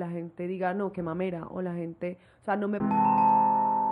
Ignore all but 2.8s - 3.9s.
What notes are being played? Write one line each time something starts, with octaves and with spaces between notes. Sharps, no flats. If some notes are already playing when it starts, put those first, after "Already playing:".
Already playing: C3 E3 G#3 C4
A5
A#5
A5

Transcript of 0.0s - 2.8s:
la gente diga, no, qué mamera, o la gente, o sea, no me